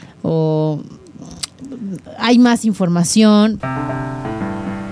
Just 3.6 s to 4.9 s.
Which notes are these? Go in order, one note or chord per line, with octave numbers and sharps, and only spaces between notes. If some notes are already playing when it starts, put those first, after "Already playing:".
C3
D3
C3
A2
G2
G2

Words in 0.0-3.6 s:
o hay más información,